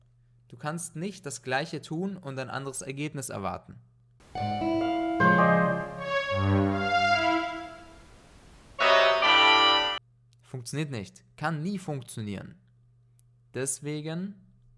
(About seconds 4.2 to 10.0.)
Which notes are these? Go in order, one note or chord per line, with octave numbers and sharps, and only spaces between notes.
G#2 D5 F#5
E4
F5
C#3 F3 G#3 C5 C#5
D5 D#5 G#5
C#5
G2
F5
E4
C3 F#3 B4 C#5 D#5 E5
A2 D4 G4 D5 F5 B5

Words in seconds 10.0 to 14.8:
Funktioniert nicht. Kann nie funktionieren. Deswegen